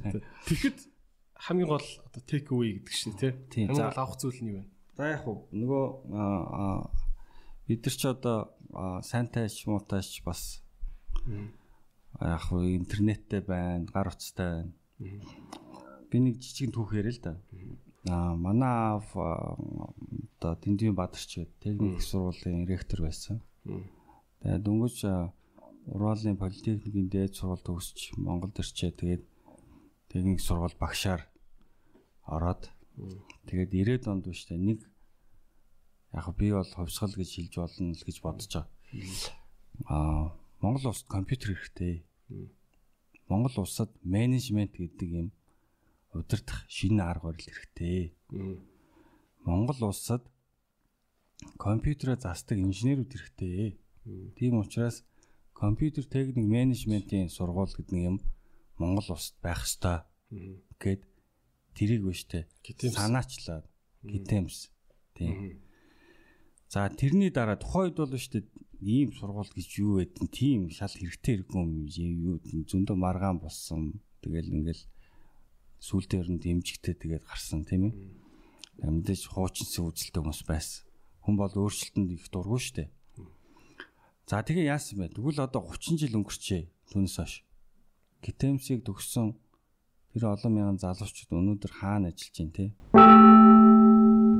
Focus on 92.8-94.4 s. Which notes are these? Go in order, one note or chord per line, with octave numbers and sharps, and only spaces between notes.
A3 G4 E6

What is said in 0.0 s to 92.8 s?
Тэгэхэд хамгийн гол одоо take away гэдэг шин тий. Хамгийн гол авах зүйл нь юу вэ? За яг хуу нөгөө бид нар ч одоо сайнтай ч муутайч бас яг хуу интернеттэй байна, гар утастай байна. Би нэг жижиг түүх яриа л да. Аа манай аав одоо Дэндийн Бадарч гэдэг техник сургуулийн ректор байсан. Тэгээд дөнгөж Уралын политехникийн дээд сургууль төгсч Монголд ирчээ. Тэгээд техник сургууль багшаар ороод тэгээд 90-ад онд биш тэ нэг яг би бол хувьсгал гэж хэлж болно л гэж бодож байгаа. аа Монгол улсад компьютер хэрэгтэй. Монгол улсад менежмент гэдэг юм удирдах шинэ арга барил хэрэгтэй. Монгол улсад компьютераа засдаг инженерүүд хэрэгтэй. Тийм учраас компьютер техник менежментийн сургууль гэдэг юм Монгол улсад байх ёстой. Гэд тэрийг биштэй санаачлаад гитэмс тийм за тэрний дараа тухайд бол биштэй ийм сургууль гэж юу байдэн тийм шал хэрэгтэй хэрэггүй юм юу зөндөө маргаан болсон. Тэгэл ингээл сүүл дээр нь дэмжигтэй тэгээд гарсан тийм ээ. Мэдээж хуучинсан үзэлтэй хүмүүс байсан. Хүн бол өөрчлөлтөнд их дургүй штэ за тэгээ яасан бэ тэгвэл одоо 30 жил өнгөрчээ түүнээс хойш гитэмсийг төгссөн Тэр олон мянган залуучууд өнөөдөр хаана ажиллаж байна те?